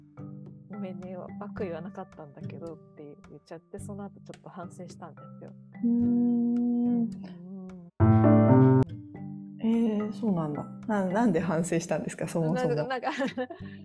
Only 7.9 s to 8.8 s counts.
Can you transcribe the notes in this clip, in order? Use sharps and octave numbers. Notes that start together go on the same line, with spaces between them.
A2
A3 D4
C3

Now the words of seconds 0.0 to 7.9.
ごめんね悪意はなかったんだけどって言っちゃってその後ちょっと反省したんですよ。うん。